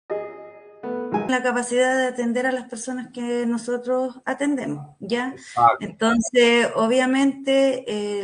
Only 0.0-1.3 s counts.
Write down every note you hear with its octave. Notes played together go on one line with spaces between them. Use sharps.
G#4 D#5
A3 B3
B1 D#3 G#3 G#4 G#5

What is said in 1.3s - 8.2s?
la capacidad de atender a las personas que nosotros atendemos, ¿ya? Entonces, obviamente, eh,